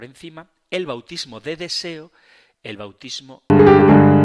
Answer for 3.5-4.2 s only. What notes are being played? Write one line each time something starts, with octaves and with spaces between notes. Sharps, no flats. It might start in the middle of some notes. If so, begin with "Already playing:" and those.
Already playing: G2 D3 G#3
G#4
G4
G4
G2 D3 G#3 G#4